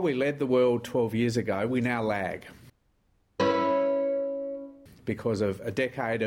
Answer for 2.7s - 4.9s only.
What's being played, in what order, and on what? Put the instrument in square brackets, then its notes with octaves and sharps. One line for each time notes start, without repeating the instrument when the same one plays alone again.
[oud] C#4 E4 B4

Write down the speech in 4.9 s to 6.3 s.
Because of a decade